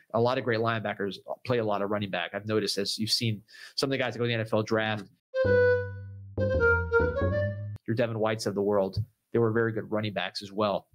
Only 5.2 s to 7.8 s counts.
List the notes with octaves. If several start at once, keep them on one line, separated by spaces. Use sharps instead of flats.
C5
G2 B4
G2 C5
C5
E2 A#4
F2
E2
A#4
E2 B4
C#5
F#2
G#2 D5
G2
G#2